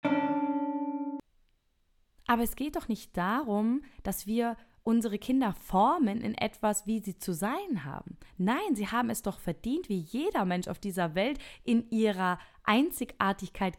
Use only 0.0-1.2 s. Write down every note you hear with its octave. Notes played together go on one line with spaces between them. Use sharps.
C#4 D4